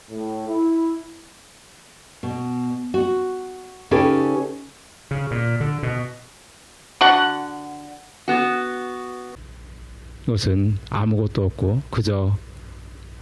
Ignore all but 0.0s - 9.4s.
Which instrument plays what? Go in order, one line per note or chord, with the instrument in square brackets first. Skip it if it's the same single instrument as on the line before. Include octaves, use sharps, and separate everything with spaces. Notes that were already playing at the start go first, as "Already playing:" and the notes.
[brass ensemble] A2
E4
[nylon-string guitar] B2
F#4
C#3 C#4 D#4 G4 A4 B4
[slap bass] C#3
A#2
D3
B2
[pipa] D3 F#4 F#5
[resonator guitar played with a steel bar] B3 F#4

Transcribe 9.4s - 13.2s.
것은 아무것도 없고 그저